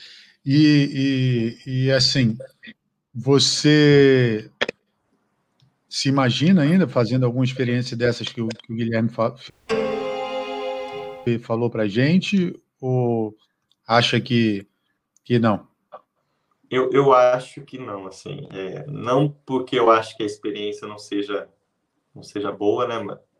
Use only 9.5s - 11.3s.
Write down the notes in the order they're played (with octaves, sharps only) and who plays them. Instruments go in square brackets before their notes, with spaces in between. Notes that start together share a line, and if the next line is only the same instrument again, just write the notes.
[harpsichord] G3 A3 G4 [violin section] C4 G#4 F5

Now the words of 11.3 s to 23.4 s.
falou para a gente, ou acha que, que não? Eu, eu acho que não, assim, é, não porque eu acho que a experiência não seja não seja boa, né? Mas,